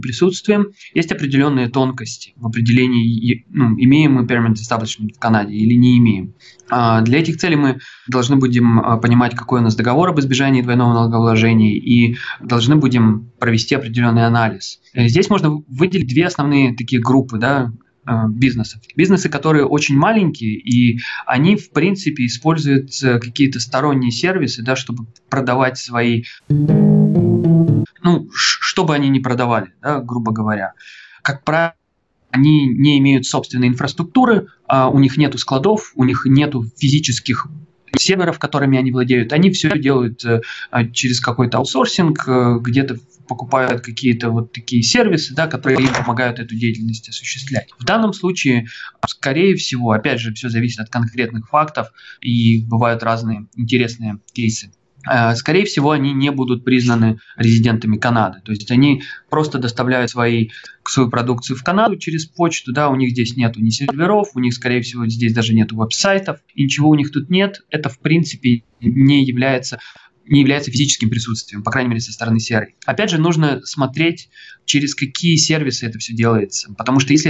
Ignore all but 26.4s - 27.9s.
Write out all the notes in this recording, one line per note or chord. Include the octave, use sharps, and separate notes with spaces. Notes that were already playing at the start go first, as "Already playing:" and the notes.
D3
D#3 G3 G#3
A2 F3
E3
A2 D3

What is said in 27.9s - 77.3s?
ну, что бы они ни продавали, да, грубо говоря. Как правило, они не имеют собственной инфраструктуры, а у них нету складов, у них нету физических серверов, которыми они владеют, они все делают э, через какой-то аутсорсинг, где-то покупают какие-то вот такие сервисы, да, которые им помогают эту деятельность осуществлять. В данном случае, скорее всего, опять же, все зависит от конкретных фактов, и бывают разные интересные кейсы э, скорее всего, они не будут признаны резидентами Канады. То есть они просто доставляют свои, свою продукцию в Канаду через почту, да, у них здесь нету ни серверов, у них, скорее всего, здесь даже нету веб-сайтов, и ничего у них тут нет. Это, в принципе, не является не является физическим присутствием, по крайней мере, со стороны серой. Опять же, нужно смотреть, через какие сервисы это все делается. Потому что если